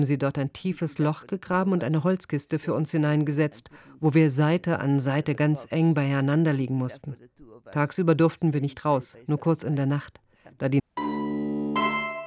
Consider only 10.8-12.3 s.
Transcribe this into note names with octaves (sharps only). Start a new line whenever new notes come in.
D2 B5
E5 C6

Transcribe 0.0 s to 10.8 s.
sie dort ein tiefes Loch gegraben und eine Holzkiste für uns hineingesetzt, wo wir Seite an Seite ganz eng beieinander liegen mussten. Tagsüber durften wir nicht raus, nur kurz in der Nacht, da die